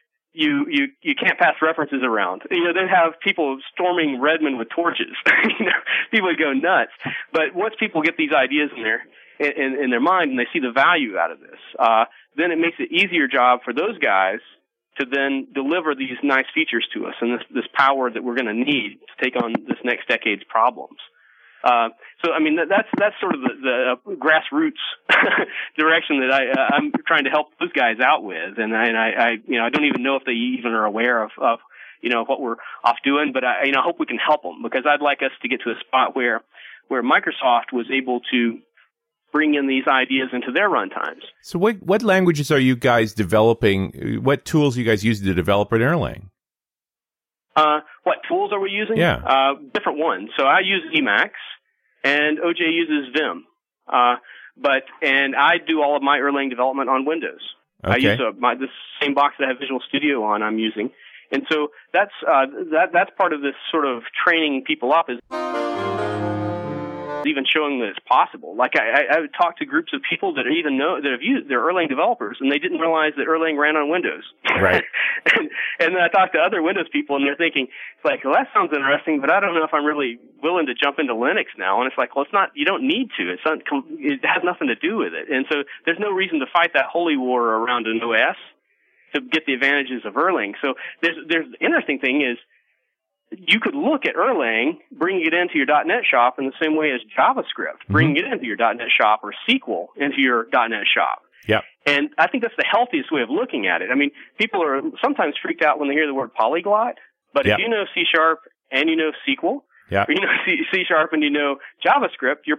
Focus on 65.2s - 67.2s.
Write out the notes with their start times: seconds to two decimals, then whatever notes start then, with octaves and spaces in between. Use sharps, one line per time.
65.31 C4 D#4 F4
65.54 A#3 D4
65.75 G#2 G3 A#3
65.97 F3 G#3
66.19 F3
66.63 D3
67.07 D4